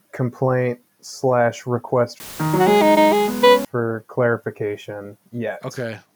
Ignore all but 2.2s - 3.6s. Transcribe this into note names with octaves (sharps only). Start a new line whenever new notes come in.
D#3
F#3
F#4
G#3 G#4
D#4
D#4
G#4
B3
C#4 B4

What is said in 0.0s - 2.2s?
complaint slash request